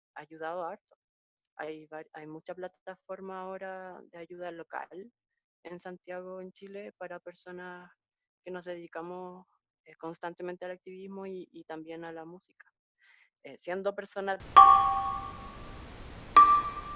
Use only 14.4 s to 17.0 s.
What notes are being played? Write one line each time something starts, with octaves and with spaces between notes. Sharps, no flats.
G5 C#6 D6
D6